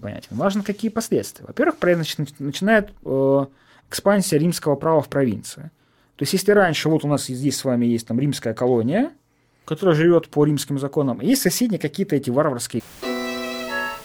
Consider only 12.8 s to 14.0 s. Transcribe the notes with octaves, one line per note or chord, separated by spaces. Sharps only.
B3 C4 F#4 E5 D6
A4 C#5 A#5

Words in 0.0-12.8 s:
понятен. Важно, какие последствия. Во-первых, начинает э, экспансия римского права в провинции. То есть, если раньше вот у нас здесь с вами есть там римская колония, которая живет по римским законам, есть соседние какие-то эти варварские